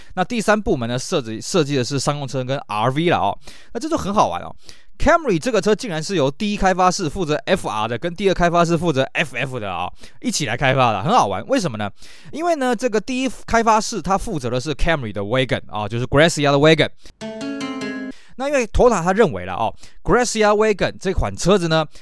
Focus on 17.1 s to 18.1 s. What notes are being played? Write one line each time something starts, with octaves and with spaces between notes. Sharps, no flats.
A3
C#4
C4
G#3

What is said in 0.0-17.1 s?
那第三部门呢，设计设计的是商用车跟 RV 了啊。那这就很好玩哦。Camry 这个车竟然是由第一开发室负责 FR 的，跟第二开发室负责 FF 的啊、一起来开发的，很好玩。为什么呢？因为呢，这个第一开发室它负责的是 Camry 的 Wagon 啊，就是 Gracia 的 Wagon。